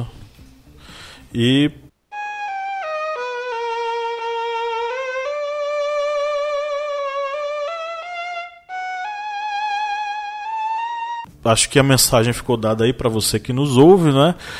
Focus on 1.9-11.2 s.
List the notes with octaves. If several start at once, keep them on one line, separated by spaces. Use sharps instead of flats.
G#5
G5
D#5
B4
A#4
A#4
C5
D5
C#5
D5
E5
F5
F#5
G#5
A5
A#5